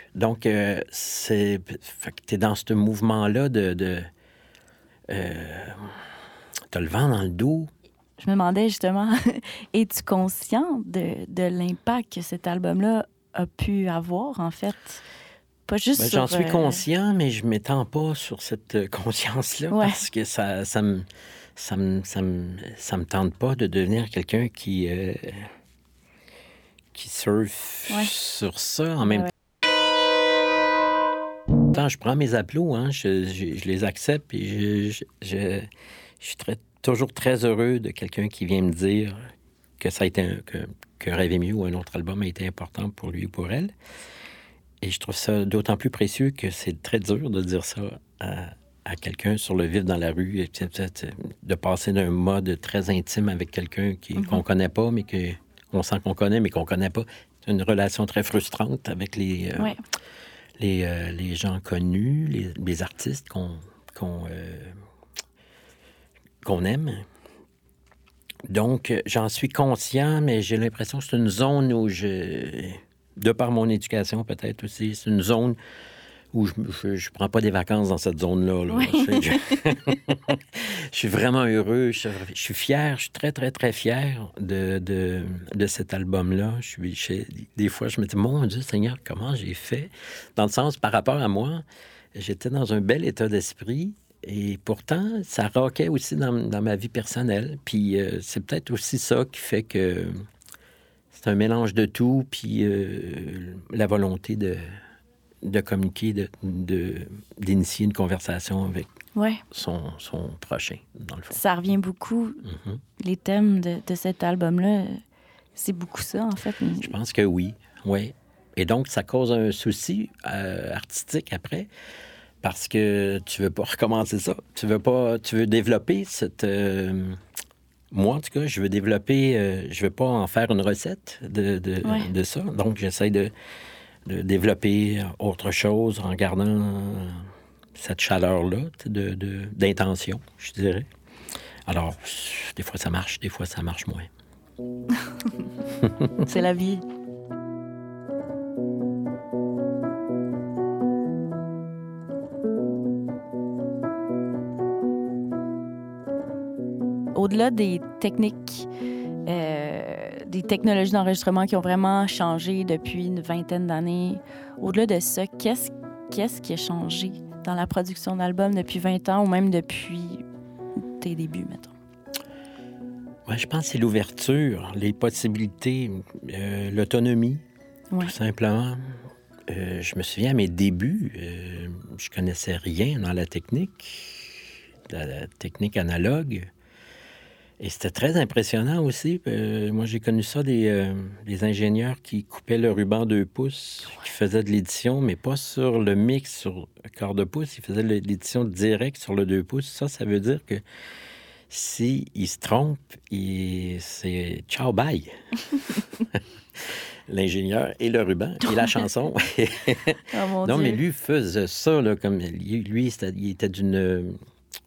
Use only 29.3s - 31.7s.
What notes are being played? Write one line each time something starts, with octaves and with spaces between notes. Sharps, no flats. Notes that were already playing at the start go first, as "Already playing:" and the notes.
D#4 B4 C5
A1 D3 A#3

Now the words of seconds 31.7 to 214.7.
temps, je prends mes aplos, hein, je, je- je les accepte et je, je, je- je suis très, toujours très heureux de quelqu'un qui vient me dire que ça a été un, que, que Rêver mieux ou un autre album a été important pour lui ou pour elle. Et je trouve ça d'autant plus précieux que c'est très dur de dire ça à, à quelqu'un sur le vif dans la rue, et peut-être de passer d'un mode très intime avec quelqu'un Mhm. qu'on connaît pas, mais que on sent qu'on connaît, mais qu'on connaît pas. C'est une relation très frustrante avec les, euh, Ouais. les, euh, les gens connus, les, les artistes qu'on qu'on euh, qu'on aime. Donc, euh, j'en suis conscient, mais j'ai l'impression que c'est une zone où je, de par mon éducation peut-être aussi, c'est une zone où je ne prends pas des vacances dans cette zone-là. là. Je, je- je suis vraiment heureux, je, je suis fier, je suis très, très, très fier de, de, de cet album-là. Je suis, des fois, je me dis, mon Dieu Seigneur, comment j'ai fait? Dans le sens, par rapport à moi, j'étais dans un bel état d'esprit. Et pourtant, ça roquait aussi dans, dans ma vie personnelle. Puis euh, c'est peut-être aussi ça qui fait que c'est un mélange de tout, puis euh, la volonté de, de communiquer, de, de- d'initier une conversation avec Ouais. son, son prochain, dans le fond. Ça revient beaucoup, Mhm. les thèmes de, de cet album-là. C'est beaucoup ça, en fait. Je pense que oui, oui. Et donc, ça cause un souci euh, artistique après, parce que tu veux pas recommencer ça. Tu veux pas, tu veux développer cette. euh, moi, en tout cas, je veux développer. euh, je veux pas en faire une recette de, de, Ouais. de ça. Donc, j'essaie de, de développer autre chose en gardant cette chaleur-là sais, de, de- d'intention, je dirais. Alors, des fois ça marche, des fois ça marche moins. C'est la vie. Au-delà des techniques, euh, des technologies d'enregistrement qui ont vraiment changé depuis une vingtaine d'années, au-delà de ça, qu'est-ce, qu'est-ce qui a changé dans la production d'albums depuis 20 ans ou même depuis tes débuts, mettons? Ouais, je pense que c'est l'ouverture, les possibilités, euh, l'autonomie, Ouais. tout simplement. Euh, je me souviens à mes débuts, euh, je connaissais rien dans la technique, la, la technique analogue. Et c'était très impressionnant aussi. Euh, moi, j'ai connu ça des, euh, des ingénieurs qui coupaient le ruban 2 pouces, qui faisaient de l'édition, mais pas sur le mix sur quart de pouce. Ils faisaient de l'édition direct sur le 2 pouces. Ça, ça veut dire que si il se trompe, il- c'est ciao bye. L'ingénieur et le ruban et la chanson. Oh mon non, Dieu. mais lui faisait ça, là, comme lui, il était d'une.